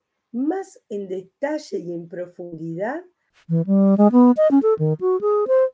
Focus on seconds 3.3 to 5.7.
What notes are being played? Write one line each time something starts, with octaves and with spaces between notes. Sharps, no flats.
E3
G3
G#3
B3
D#5
C#4
A4
D#3
F#4
G#4
C5